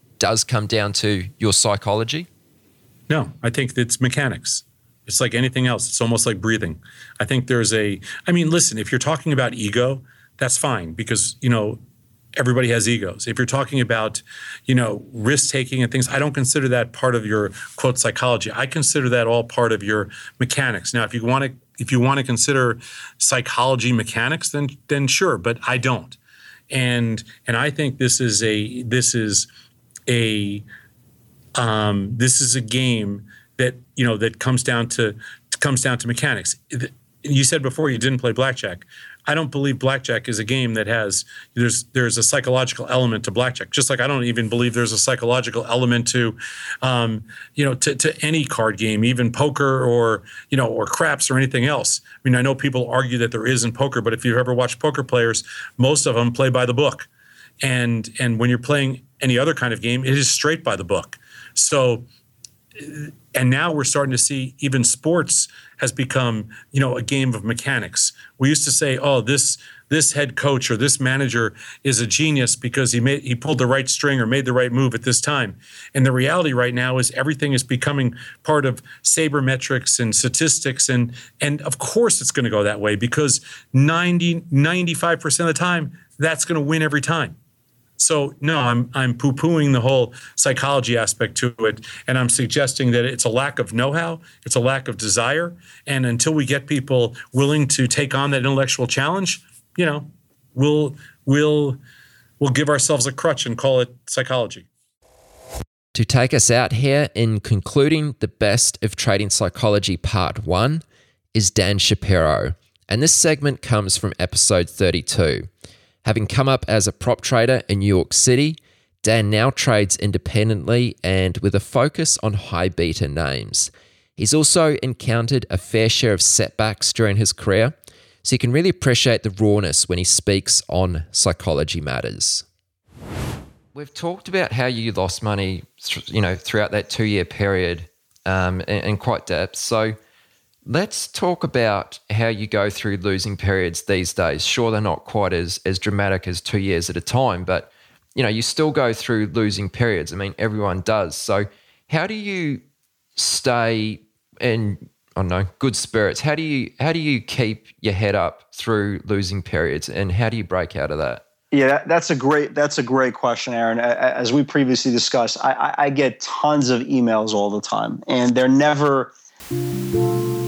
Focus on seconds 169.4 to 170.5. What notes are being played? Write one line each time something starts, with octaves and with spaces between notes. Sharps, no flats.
C3 D4 F4
G3
B2 F4 A4
A3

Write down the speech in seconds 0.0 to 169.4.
does come down to your psychology? No, I think it's mechanics. It's like anything else. It's almost like breathing. I think there's a, I mean, listen, if you're talking about ego, that's fine because, you know, everybody has egos. If you're talking about, you know, risk taking and things, I don't consider that part of your quote psychology. I consider that all part of your mechanics. Now, if you want to, if you want to consider psychology mechanics, then then sure, but I don't. And and I think this is a this is a um, this is a game that you know that comes down to comes down to mechanics. You said before you didn't play blackjack. I don't believe blackjack is a game that has there's there's a psychological element to blackjack. Just like I don't even believe there's a psychological element to, um, you know, to, to any card game, even poker or you know or craps or anything else. I mean, I know people argue that there is in poker, but if you've ever watched poker players, most of them play by the book, and and when you're playing any other kind of game, it is straight by the book. So and now we're starting to see even sports has become you know a game of mechanics. We used to say oh this this head coach or this manager is a genius because he made he pulled the right string or made the right move at this time. And the reality right now is everything is becoming part of sabermetrics and statistics and and of course it's going to go that way because 90 95% of the time that's going to win every time so no, I'm I'm poo-pooing the whole psychology aspect to it, and I'm suggesting that it's a lack of know-how, it's a lack of desire, and until we get people willing to take on that intellectual challenge, you know, we'll we'll we'll give ourselves a crutch and call it psychology. To take us out here in concluding the best of trading psychology part 1 is Dan Shapiro, and this segment comes from episode 32. Having come up as a prop trader in New York City, Dan now trades independently and with a focus on high beta names. He's also encountered a fair share of setbacks during his career, so you can really appreciate the rawness when he speaks on psychology matters. We've talked about how you lost money, you know, throughout that two-year period, um, in, in quite depth. So, Let's talk about how you go through losing periods these days. Sure, they're not quite as as dramatic as two years at a time, but you know you still go through losing periods. I mean, everyone does. So, how do you stay in I don't know good spirits? How do you how do you keep your head up through losing periods, and how do you break out of that? Yeah, that's a great that's a great question, Aaron. As we previously discussed, I, I get tons of emails all the time, and they're never